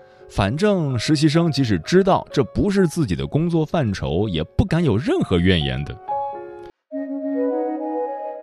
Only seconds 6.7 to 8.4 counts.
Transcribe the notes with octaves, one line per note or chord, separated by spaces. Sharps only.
C#4 D#5
C#4
C#4 D#5
B4
D#4 C#5 F#5
D#4
D#4 D#5 G#5
B4
C#5
C#5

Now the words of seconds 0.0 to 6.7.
反正实习生即使知道这不是自己的工作范畴，也不敢有任何怨言的。